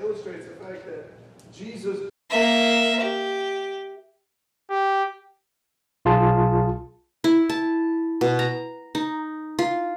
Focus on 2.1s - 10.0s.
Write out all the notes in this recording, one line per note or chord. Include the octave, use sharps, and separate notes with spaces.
A#3 E5
G4
G4
B1 F4 G#4 A5
E4
A5
B2
A#5
D#4
F4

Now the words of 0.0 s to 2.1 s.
illustrates the fact that Jesus